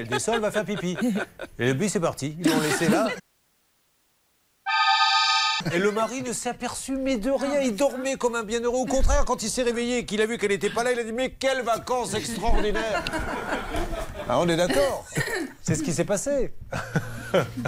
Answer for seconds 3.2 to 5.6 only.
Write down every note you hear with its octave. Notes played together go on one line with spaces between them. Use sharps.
G5 A5 D#6 D7